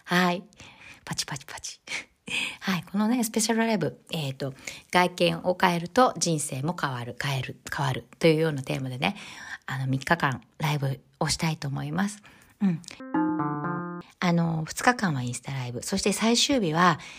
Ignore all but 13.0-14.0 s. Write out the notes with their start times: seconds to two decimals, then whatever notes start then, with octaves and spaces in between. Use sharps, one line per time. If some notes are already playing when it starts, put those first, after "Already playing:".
Already playing: C4
13.14 F3 D#4
13.39 D3
13.64 F3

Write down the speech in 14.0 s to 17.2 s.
あの、2日間はインスタライブ。そして最終日は、